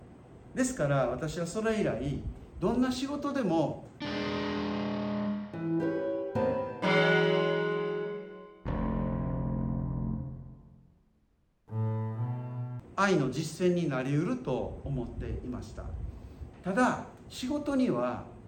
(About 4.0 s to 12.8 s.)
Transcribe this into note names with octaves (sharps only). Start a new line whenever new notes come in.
G#3 D4
E3
G4 B4 C#5
D#2 D#3 B3 C4 C5 A5
E3 F#3 G#3
F1 D2
A2
B2